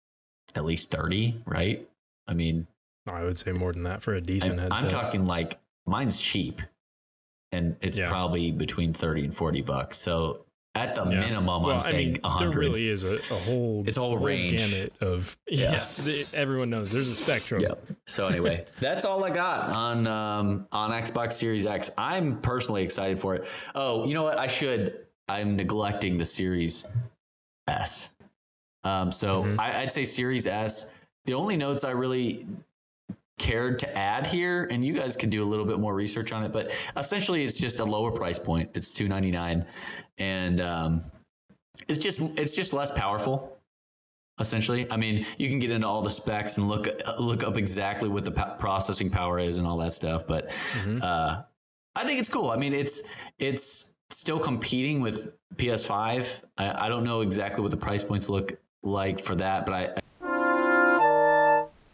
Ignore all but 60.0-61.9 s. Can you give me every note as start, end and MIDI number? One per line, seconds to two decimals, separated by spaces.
60.24 60.97 60
60.24 60.97 62
60.24 60.97 64
60.24 60.97 65
60.99 61.59 51
60.99 61.59 70
60.99 61.59 74
60.99 61.59 81